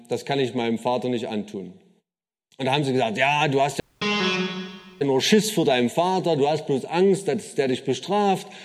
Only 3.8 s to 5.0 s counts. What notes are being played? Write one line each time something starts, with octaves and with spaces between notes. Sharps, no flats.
G#3
F#3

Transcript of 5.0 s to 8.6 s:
ja nur Schiss vor deinem Vater, du hast bloß Angst, dass der dich bestraft,